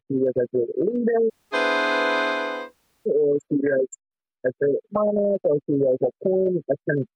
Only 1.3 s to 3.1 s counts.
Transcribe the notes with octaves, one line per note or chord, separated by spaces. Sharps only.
B3 D4 E4 G#4 B4 C5